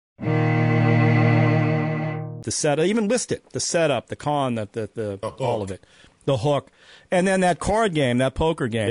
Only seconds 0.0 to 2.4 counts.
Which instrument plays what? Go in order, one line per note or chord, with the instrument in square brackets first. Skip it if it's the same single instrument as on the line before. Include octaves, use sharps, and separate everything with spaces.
[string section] A#2 D#3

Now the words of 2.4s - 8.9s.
The set, even list it, the setup, the con, the the, the all of it, the hook, and then that card game, that poker game.